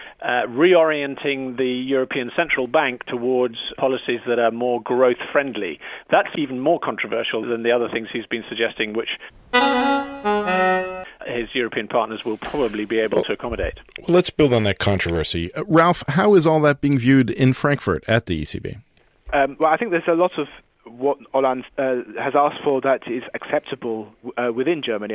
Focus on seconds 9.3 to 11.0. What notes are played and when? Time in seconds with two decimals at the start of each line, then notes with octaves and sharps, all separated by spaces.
9.54 B3
9.60 C#4
9.74 B3
9.81 C#4
10.25 G#3
10.46 F#3